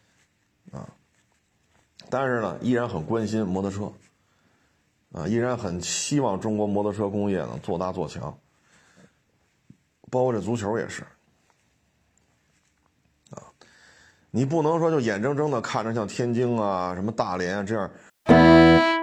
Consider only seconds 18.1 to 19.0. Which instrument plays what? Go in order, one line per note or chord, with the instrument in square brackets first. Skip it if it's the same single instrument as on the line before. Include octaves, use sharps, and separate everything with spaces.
[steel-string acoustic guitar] E2 B3 [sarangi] E4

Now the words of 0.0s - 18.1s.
啊。但是呢，依然很关心摩托车，啊，依然很希望中国摩托车工业呢做大做强。包括这足球也是，啊你不能说就眼睁睁的看着像天津啊、什么大连啊这样